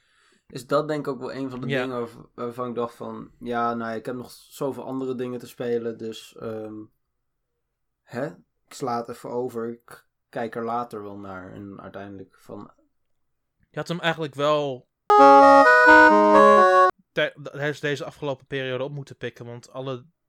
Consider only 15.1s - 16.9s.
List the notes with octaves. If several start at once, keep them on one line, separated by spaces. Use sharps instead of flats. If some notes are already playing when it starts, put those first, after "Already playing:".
Already playing: G#4
C#4
D#5
B4
D#4
G#3
C#5
F#4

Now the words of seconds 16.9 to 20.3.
tij- tijdens deze afgelopen periode op moeten pikken, want alle,